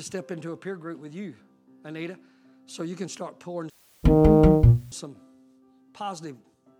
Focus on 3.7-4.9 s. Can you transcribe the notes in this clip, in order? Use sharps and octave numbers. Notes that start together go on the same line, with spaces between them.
D#3 C4
G#3
F#3
A#2